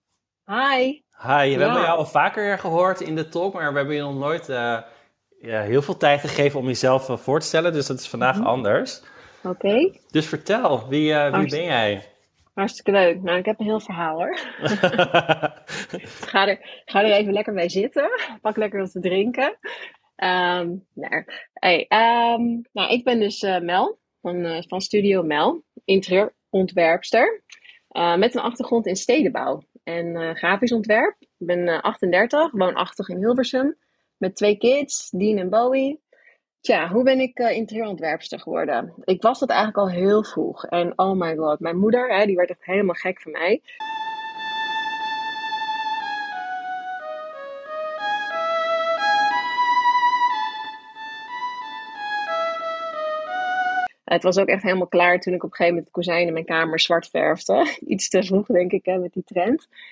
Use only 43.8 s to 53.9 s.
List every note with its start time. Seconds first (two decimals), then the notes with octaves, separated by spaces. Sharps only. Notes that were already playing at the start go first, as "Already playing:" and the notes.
Already playing: A5
44.37 A5
45.03 A5
46.02 G#5
46.35 F#5
47.02 D#5
47.35 C#5
47.68 D#5
48.00 G#5
48.33 E5
48.99 G#5
49.33 B5
50.32 A5
50.97 A5
51.30 B5
51.64 A5
51.97 G#5
52.29 E5
52.63 E5
52.95 D#5
53.29 F#5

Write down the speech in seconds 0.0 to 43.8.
Hi. Hi, we ja. hebben jou al vaker gehoord in de talk, maar we hebben je nog nooit ja, heel veel tijd gegeven om jezelf voor te stellen. Dus dat is vandaag mm -hmm. anders. Oké. Okay. Dus vertel, wie, uh, wie ben jij? Hartstikke leuk. Nou, ik heb een heel verhaal hoor. ga, er, ga er even lekker bij zitten. Pak lekker wat te drinken. Um, nou, hey, um, nou, ik ben dus uh, Mel van, uh, van Studio Mel, interieurontwerpster. Uh, met een achtergrond in stedenbouw en grafisch ontwerp. Ik ben 38, woonachtig in Hilversum. Met twee kids, Dean en Bowie. Tja, hoe ben ik uh, interieurontwerpster geworden? Ik was dat eigenlijk al heel vroeg. En oh my god, mijn moeder, hè, die werd echt helemaal gek van mij.